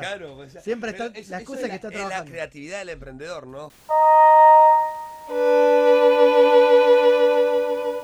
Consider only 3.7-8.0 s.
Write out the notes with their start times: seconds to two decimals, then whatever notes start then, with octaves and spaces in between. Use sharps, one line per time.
3.91 D#5 A#5
5.33 D4 B4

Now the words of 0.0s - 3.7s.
claro. o sea, Siempre está- es- la excusa es que está es la trabajando. creatividad del emprendedor, ¿no?